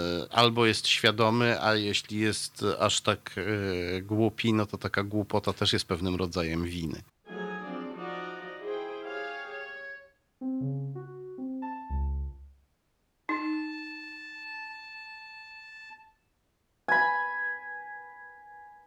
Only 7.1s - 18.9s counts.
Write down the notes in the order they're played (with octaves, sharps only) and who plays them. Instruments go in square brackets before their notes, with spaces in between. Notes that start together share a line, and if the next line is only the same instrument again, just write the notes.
[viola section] F3 F#3 A3 D#4 G#4 G#5
F3 C4 D4 D5
F3 D#4 F#4 D5 D#5
E4 G#4 C5 G5
G4 G#4 C#5 F5
C#5
[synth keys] C4
C#3
F#4
C4
A5
C#2
[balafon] D#4 [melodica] A5
[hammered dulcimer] G#5 B5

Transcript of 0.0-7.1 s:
albo jest świadomy, a jeśli jest aż tak głupi, no to taka głupota też jest pewnym rodzajem winy.